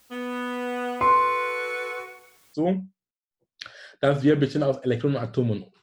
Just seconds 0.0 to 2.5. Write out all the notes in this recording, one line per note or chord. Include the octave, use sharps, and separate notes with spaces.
B3
F#4 A4 B4 C6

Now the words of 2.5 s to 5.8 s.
so, dass wir bestehen aus Elektronen und Atomen.